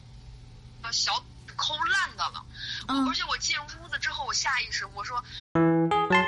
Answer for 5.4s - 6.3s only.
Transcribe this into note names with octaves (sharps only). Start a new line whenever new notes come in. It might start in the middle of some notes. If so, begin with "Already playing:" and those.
E3
G#4
F#3 A5 C6